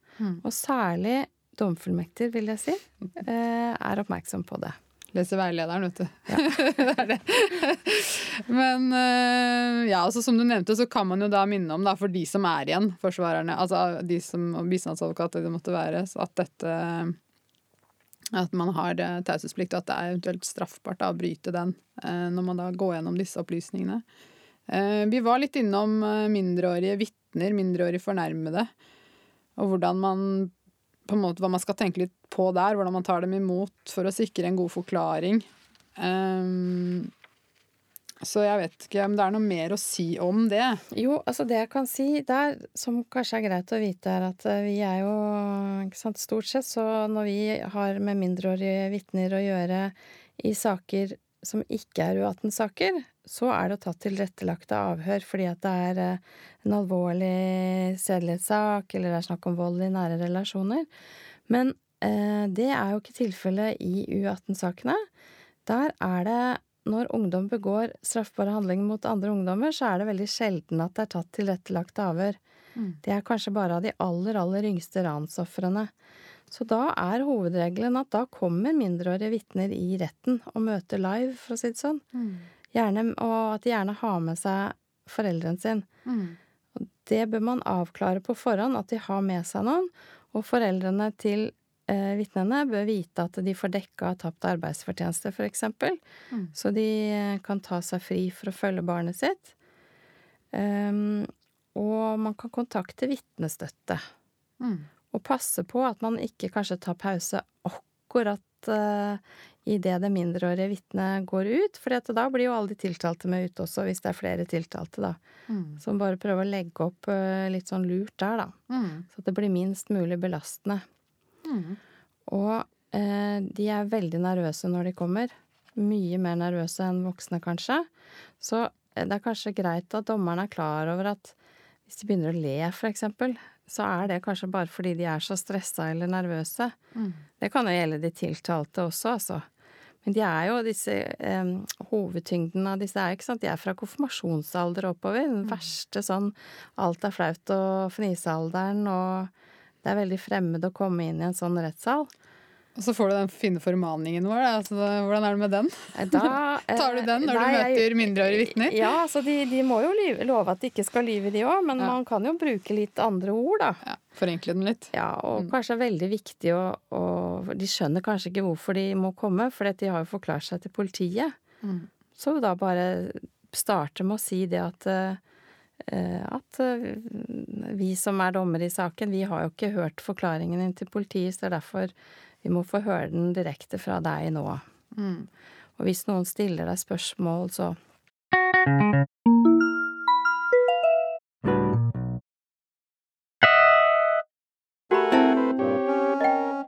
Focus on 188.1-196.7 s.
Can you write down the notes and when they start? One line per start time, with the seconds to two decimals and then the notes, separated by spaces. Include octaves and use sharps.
188.33 F#4
188.54 F#4
188.66 C#3
188.80 G#3
188.93 C#3
189.26 A#3
189.45 E4
189.61 F6
190.08 B5
190.25 F6
190.53 B4
190.68 F5
190.83 E5
191.44 C#2 A2 G3 D4 F#4 B4
191.73 A#2
191.95 B1
193.43 D#5 E5 F#5
194.91 A3 F#4 G4 A4 A#4 F#5 G#5 B5
195.12 C4 E4 E5 A5
195.37 B4 C5
195.59 G2 A#2 G4 C#5
195.87 C#4
196.20 A#4 D#5 G5